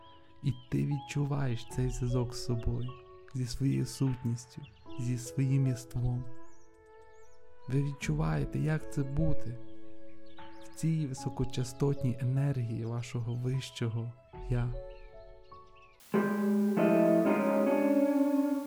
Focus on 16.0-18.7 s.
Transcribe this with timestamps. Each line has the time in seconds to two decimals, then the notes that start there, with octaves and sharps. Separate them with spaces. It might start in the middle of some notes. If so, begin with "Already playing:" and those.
16.14 G#3 G4
16.77 F3 A3 E4 G4 D#5
17.25 G#3 C#4 D#4 F4 G4
17.66 C#4 D4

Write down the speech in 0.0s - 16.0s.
і ти відчуваєш цей зв'язок з собою зі своєю сутністю, зі своїм єством. Ви відчуваєте, як це бути в цій високочастотній енергії вашого вищого Я,